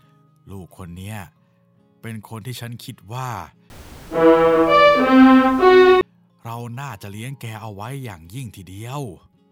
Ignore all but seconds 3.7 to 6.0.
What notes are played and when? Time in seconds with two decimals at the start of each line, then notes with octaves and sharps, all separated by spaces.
4.14 E3
4.71 D5
5.02 C4
5.60 F#4